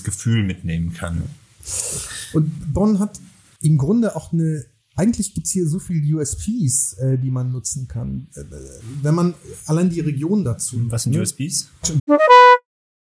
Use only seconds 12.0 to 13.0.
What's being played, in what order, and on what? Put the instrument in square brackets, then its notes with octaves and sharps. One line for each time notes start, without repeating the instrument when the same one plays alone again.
[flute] D4
D#5
B4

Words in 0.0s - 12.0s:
Gefühl mitnehmen kann. Und Bonn hat im Grunde auch eine eigentlich gibt's hier so viele USPs, äh, die man nutzen kann. Äh, wenn man allein die Region dazu. Was sind? USPs? In